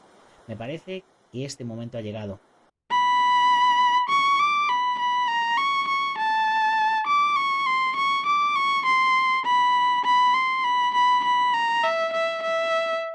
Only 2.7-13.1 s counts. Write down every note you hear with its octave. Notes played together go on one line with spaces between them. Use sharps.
B5
C#6
D6
B5
B5
A#5
C#6
C#6
A5
D6
C#6
C6
C#6
D6
C#6
C6
B5
B5
C6
B5
B5
B5
A#5
E5
E5
E5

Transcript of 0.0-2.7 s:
Me parece que este momento ha llegado.